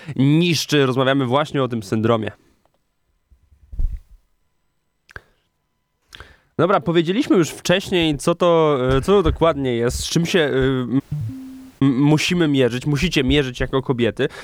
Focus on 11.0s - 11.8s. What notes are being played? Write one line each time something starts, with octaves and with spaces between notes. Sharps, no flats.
D3
A2
C4